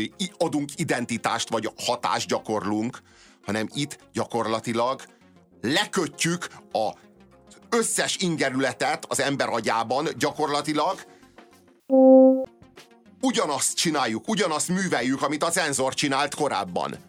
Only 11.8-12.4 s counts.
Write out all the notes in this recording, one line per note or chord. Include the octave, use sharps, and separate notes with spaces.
C4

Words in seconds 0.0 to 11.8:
adunk identitást, vagy hatást gyakorlunk, hanem itt gyakorlatilag lekötjük a összes ingerületet az ember agyában gyakorlatilag,